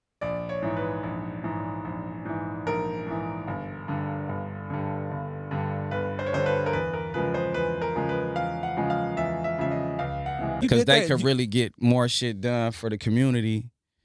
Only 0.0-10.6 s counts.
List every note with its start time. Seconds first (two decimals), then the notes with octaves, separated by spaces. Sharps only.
0.21 A#1 D5
0.49 C#5
0.62 G#2 E3
0.77 B4
1.03 A#1
1.44 G#2 E3
1.85 A#1
2.25 G#2 E3
2.67 A#1 A#4
3.07 G#2 E3
3.48 G1
3.88 G2 D3
4.29 G1
4.70 G2 D3
5.11 G1
5.51 G2 D3
5.91 G1 B4
6.19 C5
6.26 C#5
6.33 G2 D3 C5
6.46 B4
6.66 A#4
6.73 E2 B4
6.94 A#4
7.14 C#3 F3 G#3 B4
7.34 C5
7.54 E2 B4
7.81 A#4
7.95 C#3 F3 G#3
8.09 B4
8.36 E2 F5
8.63 F#5
8.77 C#3 F3 G#3
8.90 F5
9.17 E2 E5
9.44 E5
9.58 C#3 F3 G#3 E5
9.71 D#5
9.99 C#2 F5
10.26 F#5
10.39 C3 E3 G#3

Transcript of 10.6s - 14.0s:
because did they that. could You- really get more shit done for the community